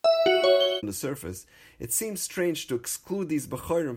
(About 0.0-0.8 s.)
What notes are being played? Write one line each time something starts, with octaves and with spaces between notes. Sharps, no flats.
E5
F#4
C#5
G7